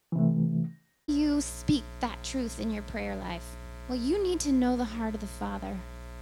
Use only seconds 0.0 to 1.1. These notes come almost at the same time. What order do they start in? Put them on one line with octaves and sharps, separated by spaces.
E3 C3 A3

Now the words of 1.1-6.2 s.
you speak that truth in your prayer life? Well, you need to know the heart of the Father.